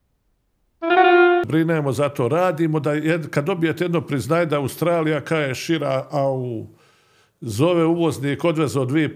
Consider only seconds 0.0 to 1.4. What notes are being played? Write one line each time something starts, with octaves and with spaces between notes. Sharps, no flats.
E4
F4
F#4
F4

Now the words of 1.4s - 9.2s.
brinemo, zato radimo, da kad dobijete jedno priznanje da Australija kaje šira, au, zove uvoznik, odvezao dvije